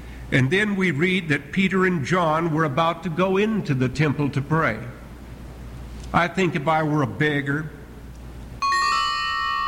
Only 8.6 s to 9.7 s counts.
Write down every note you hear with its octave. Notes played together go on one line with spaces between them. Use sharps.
C#6
A#6
D6
E6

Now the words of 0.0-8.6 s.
And then we read that Peter and John were about to go into the temple to pray. I think if I were a beggar,